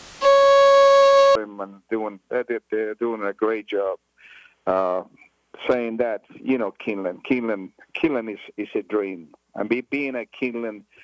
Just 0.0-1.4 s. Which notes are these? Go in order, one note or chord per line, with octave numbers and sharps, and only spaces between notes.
C#5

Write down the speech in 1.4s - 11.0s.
them and doing they're, doing a great job. Uh, saying that you know Keeneland, Keeneland, Keeneland is is a dream. I mean, being at Keeneland,